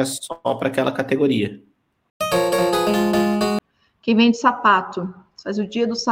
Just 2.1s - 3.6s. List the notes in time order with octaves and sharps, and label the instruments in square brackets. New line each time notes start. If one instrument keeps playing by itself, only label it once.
[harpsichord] D#5
F3 A#4 C#5
A#4 C#5
F3
G#4 B4
G#3
F4
G#3 F4
G#3 F#4